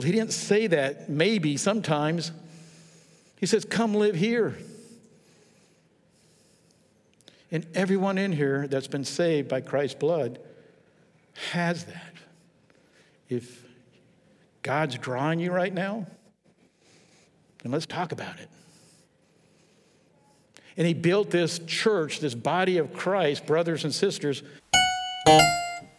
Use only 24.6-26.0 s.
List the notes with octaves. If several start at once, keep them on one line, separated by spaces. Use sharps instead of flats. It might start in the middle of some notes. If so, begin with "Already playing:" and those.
F#5
D#3
F5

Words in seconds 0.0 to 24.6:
He didn't say that maybe sometimes. He says, Come live here. And everyone in here that's been saved by Christ's blood has that. If God's drawing you right now, then let's talk about it. And He built this church, this body of Christ, brothers and sisters,